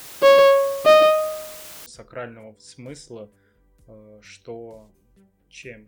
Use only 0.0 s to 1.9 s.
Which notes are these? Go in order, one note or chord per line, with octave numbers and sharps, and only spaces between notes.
C#5
D#5